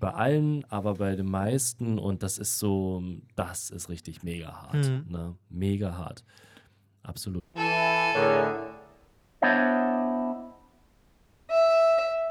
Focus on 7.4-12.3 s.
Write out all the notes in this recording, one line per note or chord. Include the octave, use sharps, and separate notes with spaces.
E3 A4 G#5
A2 D3 G#4 A#4 C#5
B3 D4 E4 C5 C#5 D#5
E5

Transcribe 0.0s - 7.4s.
bei allen, aber bei den meisten. Und das ist so, das ist richtig mega hart. Mhm. Ne? Mega hart. Absolut.